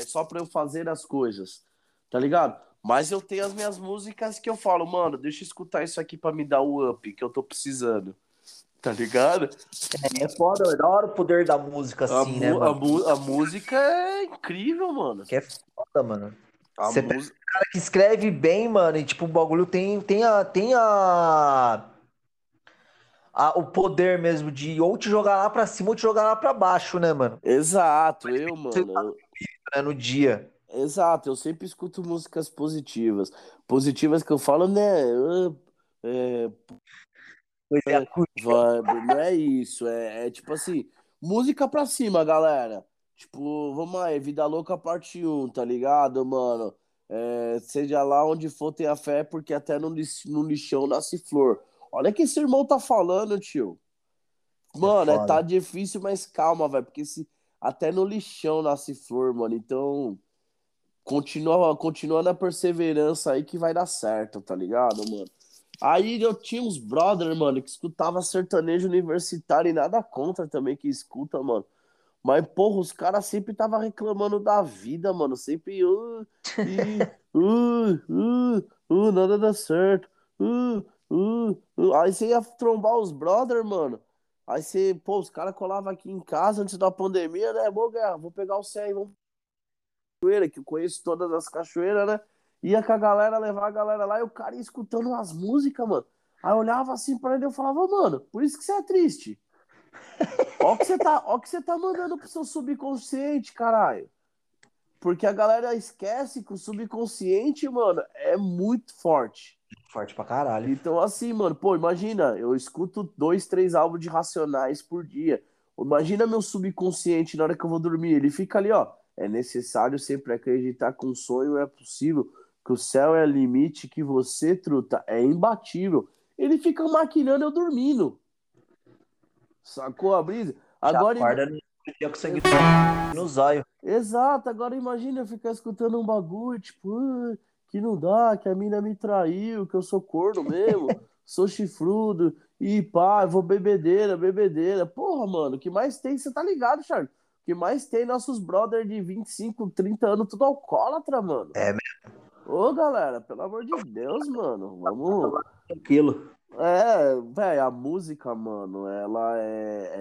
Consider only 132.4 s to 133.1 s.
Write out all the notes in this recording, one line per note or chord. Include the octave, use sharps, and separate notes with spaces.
F#4
C#3
E3